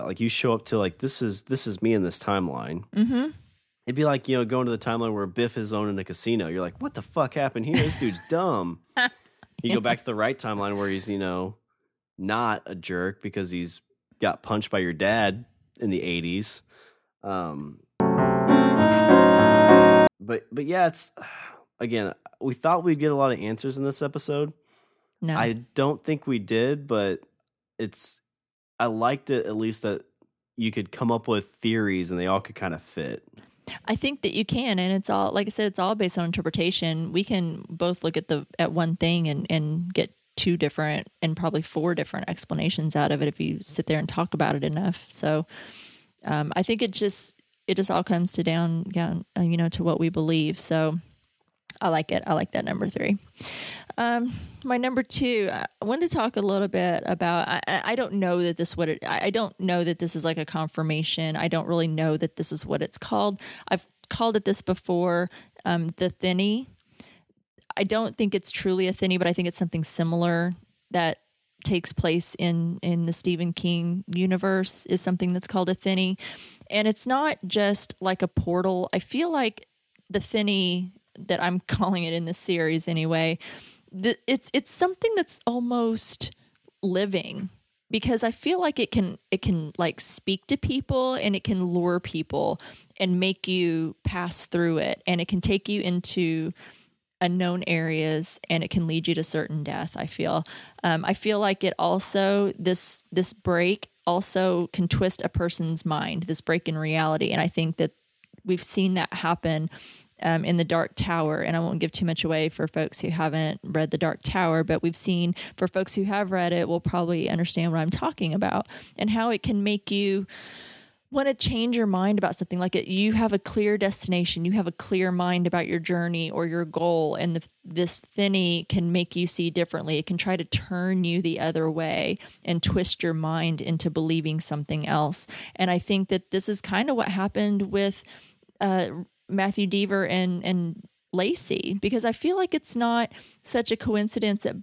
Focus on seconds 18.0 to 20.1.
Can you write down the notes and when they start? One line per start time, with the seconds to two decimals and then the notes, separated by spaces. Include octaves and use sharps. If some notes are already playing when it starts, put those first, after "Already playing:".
Already playing: C3 F#3 A3 C#4
18.18 C3
18.47 F#3 A3 C4 C#4
18.78 A2 D#4
19.08 F#3 C#4 F#4 C5
19.38 A2
19.68 F#3 C#4 F#4 C5